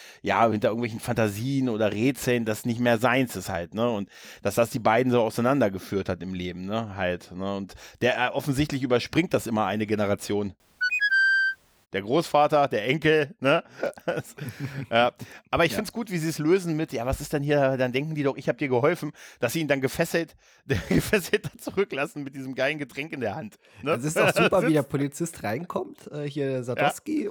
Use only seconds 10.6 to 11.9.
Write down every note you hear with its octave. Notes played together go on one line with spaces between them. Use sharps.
F#6
D#7
G#6
G6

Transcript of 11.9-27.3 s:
Der Großvater, der Enkel, ne? ja. Aber ich ja. finde es gut, wie sie es lösen mit, ja, was ist denn hier, dann denken die doch, ich habe dir geholfen, dass sie ihn dann gefesselt, gefesselt Täter zurücklassen mit diesem geilen Getränk in der Hand. Ne? Es ist auch super, wie der Polizist reinkommt, äh, hier Sadowski, ja.